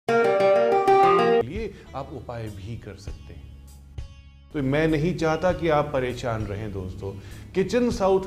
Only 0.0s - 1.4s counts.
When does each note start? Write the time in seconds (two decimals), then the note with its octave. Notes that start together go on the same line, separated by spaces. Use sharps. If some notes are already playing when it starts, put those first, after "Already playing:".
0.09 A#3
0.24 G3
0.40 G3
0.56 A#3
0.72 G4
0.87 G4
1.03 F3
1.19 A#3